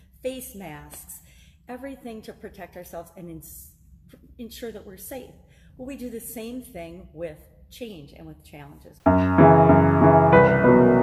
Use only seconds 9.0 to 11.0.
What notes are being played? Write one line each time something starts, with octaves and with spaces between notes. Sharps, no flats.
F#2
C#3 E3
F#2
C#3 E3
C2 B4
B4
B2 F#3 B4
A#4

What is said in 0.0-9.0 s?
face masks, everything to protect ourselves and ensure that we're safe. Well, we do the same thing with change and with challenges.